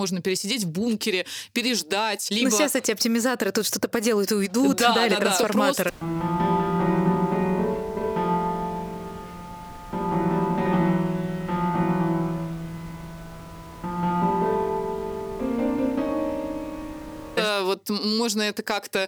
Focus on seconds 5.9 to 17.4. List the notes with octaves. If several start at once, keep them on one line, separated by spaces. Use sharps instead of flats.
E3
F3
F3 G3
F3
E3 F#3
F3 G3
F#3 G#3
G3 A3
G3 A3
F3
F3 G3
E3 F#3
F3 G3
G3
F#3
F3
E3 F#3
F3
E3 F#3
E3
F3
F3
F3 G3
G3 A3
A#3 C4
C4 D4
C4 D4
C#4 D#4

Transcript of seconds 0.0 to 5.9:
можно пересидеть в бункере, переждать, либо... Ну, сейчас эти оптимизаторы тут что-то поделают и уйдут, да, да, да, трансформаторы.